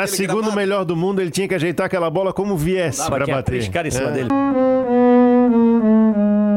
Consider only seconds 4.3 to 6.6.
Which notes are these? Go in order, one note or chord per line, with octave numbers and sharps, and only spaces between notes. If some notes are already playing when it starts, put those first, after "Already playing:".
Already playing: C#4
C4
B3
A#3
A3
G#3